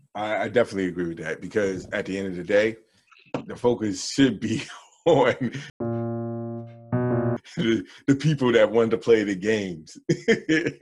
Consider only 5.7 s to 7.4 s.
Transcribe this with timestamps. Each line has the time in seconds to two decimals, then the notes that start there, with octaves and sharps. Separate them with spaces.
5.80 A#2
6.92 B2
7.11 A#2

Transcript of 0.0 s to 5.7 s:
I, I definitely agree with that because at the end of the day, the focus should be on